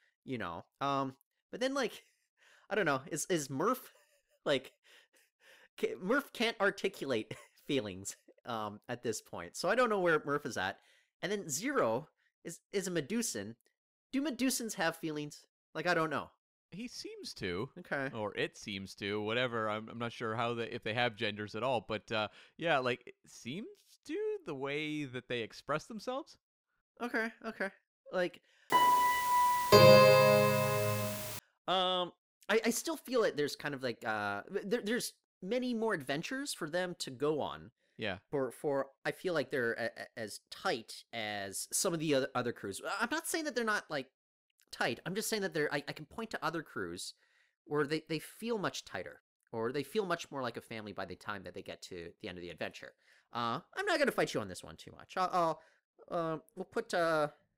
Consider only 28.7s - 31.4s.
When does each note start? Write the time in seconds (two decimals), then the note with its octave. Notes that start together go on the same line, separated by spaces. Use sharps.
28.72 B5
29.72 A2 C#3 G#3 C5